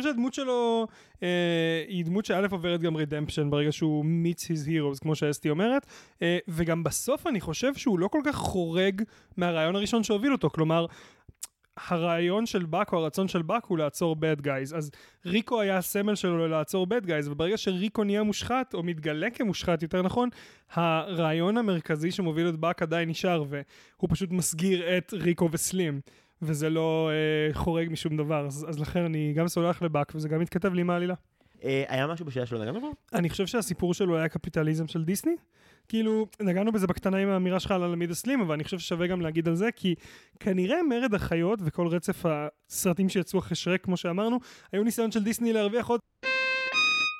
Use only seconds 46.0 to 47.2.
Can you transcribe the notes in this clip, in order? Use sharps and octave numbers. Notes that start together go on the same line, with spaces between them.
C5
D#6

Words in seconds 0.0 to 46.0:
שהדמות שלו אה, היא דמות שא' עוברת גם רדמפשן ברגע שהוא meets his heroes, כמו שאסתי אומרת, אה, וגם בסוף אני חושב שהוא לא כל כך חורג מהרעיון הראשון שהוביל אותו, כלומר... הרעיון של באק או הרצון של באק הוא לעצור bad guys, אז ריקו היה הסמל שלו לעצור bad guys, וברגע שריקו נהיה מושחת, או מתגלה כמושחת יותר נכון, הרעיון המרכזי שמוביל את באק עדיין נשאר, והוא פשוט מסגיר את ריקו וסלים. וזה לא אה, חורג משום דבר, אז, אז לכן אני גם סולח לבאק, וזה גם מתכתב לי עם העלילה. אה, היה משהו בשאלה שלא נגענו בו? אני חושב שהסיפור שלו היה קפיטליזם של דיסני. כאילו, נגענו בזה בקטנה עם האמירה שלך על הלמיד הסלים, אבל אני חושב ששווה גם להגיד על זה, כי כנראה מרד החיות וכל רצף הסרטים שיצאו אחרי שרק, כמו שאמרנו, היו ניסיון של דיסני להרוויח עוד